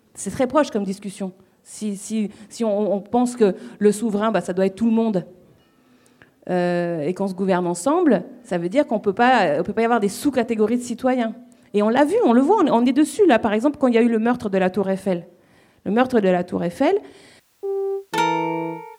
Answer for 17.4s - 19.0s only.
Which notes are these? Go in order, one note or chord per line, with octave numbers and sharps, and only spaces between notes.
G4
E3 A4 A#4